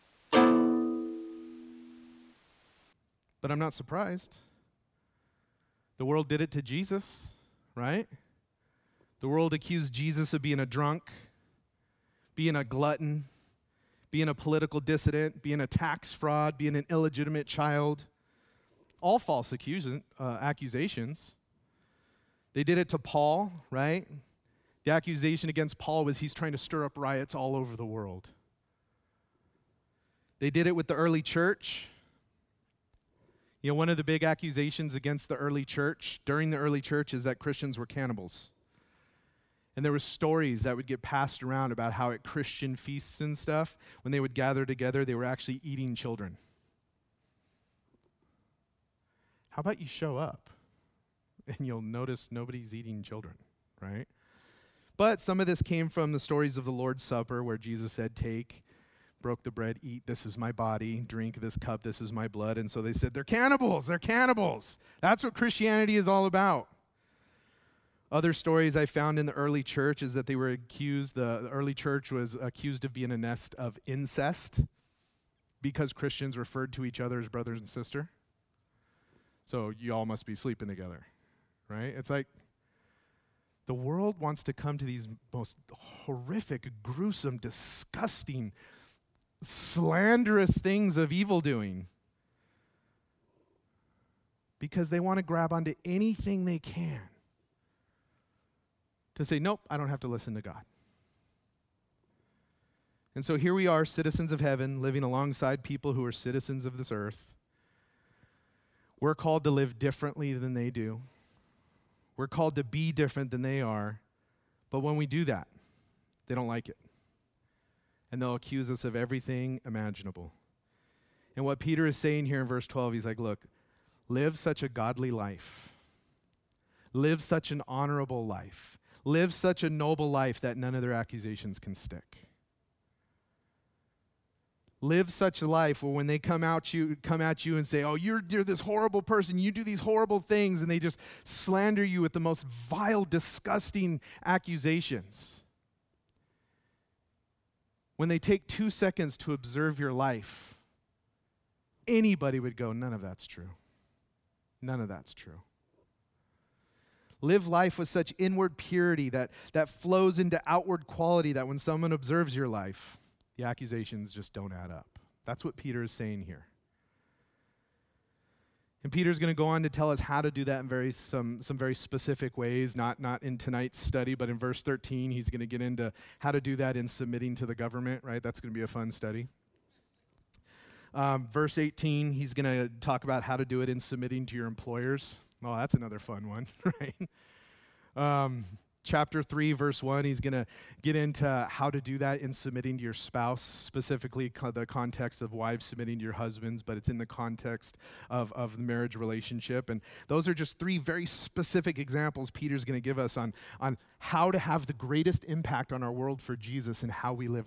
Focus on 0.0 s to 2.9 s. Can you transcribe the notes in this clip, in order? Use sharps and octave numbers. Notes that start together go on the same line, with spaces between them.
B3 E4 A4 C5 D5 A#5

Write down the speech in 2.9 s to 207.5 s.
But I'm not surprised. The world did it to Jesus, right? The world accused Jesus of being a drunk, being a glutton, being a political dissident, being a tax fraud, being an illegitimate child. All false accus- uh, accusations. They did it to Paul, right? The accusation against Paul was he's trying to stir up riots all over the world. They did it with the early church. You know, one of the big accusations against the early church during the early church is that Christians were cannibals. And there were stories that would get passed around about how at Christian feasts and stuff, when they would gather together, they were actually eating children. How about you show up and you'll notice nobody's eating children, right? But some of this came from the stories of the Lord's Supper where Jesus said, Take broke the bread, eat, this is my body, drink this cup, this is my blood. And so they said, they're cannibals, they're cannibals. That's what Christianity is all about. Other stories I found in the early church is that they were accused, the, early church was accused of being a nest of incest because Christians referred to each other as brothers and sister. So you all must be sleeping together, right? It's like the world wants to come to these most horrific, gruesome, disgusting slanderous things of evil doing because they want to grab onto anything they can to say, nope, I don't have to listen to God. And so here we are, citizens of heaven, living alongside people who are citizens of this earth. We're called to live differently than they do. We're called to be different than they are. But when we do that, they don't like it and they'll accuse us of everything imaginable. And what Peter is saying here in verse 12, he's like, look, live such a godly life. live such an honorable life, live such a noble life that none of their accusations can stick. Live such a life where when they come out you come at you and say, "Oh, you're you're this horrible person. You do these horrible things," and they just slander you with the most vile, disgusting accusations. When they take 2 seconds to observe your life, anybody would go, "None of that's true." None of that's true. Live life with such inward purity that, that flows into outward quality that when someone observes your life, the accusations just don't add up. That's what Peter is saying here. And Peter's going to go on to tell us how to do that in very some, some very specific ways, not, not in tonight's study, but in verse 13, he's going to get into how to do that in submitting to the government, right? That's going to be a fun study. Um, verse 18, he's going to talk about how to do it in submitting to your employers. Well, that's another fun one, right? Um, chapter 3, verse 1, he's going to get into how to do that in submitting to your spouse, specifically the context of wives submitting to your husbands, but it's in the context of, of the marriage relationship. And those are just three very specific examples Peter's going to give us on, on how to have the greatest impact on our world for Jesus and how we live